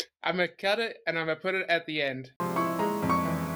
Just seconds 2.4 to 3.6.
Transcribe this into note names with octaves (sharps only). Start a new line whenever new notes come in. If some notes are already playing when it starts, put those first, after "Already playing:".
Already playing: C3 F3 G#3 C6
E4 C#6
G#3 A#5
F2
C#6
E3